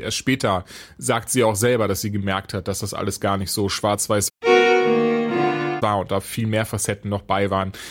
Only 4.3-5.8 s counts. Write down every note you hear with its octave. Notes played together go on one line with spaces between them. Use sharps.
B3 F#4 A#4
D#3 A#3
D3 B3 F4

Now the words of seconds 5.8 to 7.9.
war und da viel mehr Facetten noch bei waren,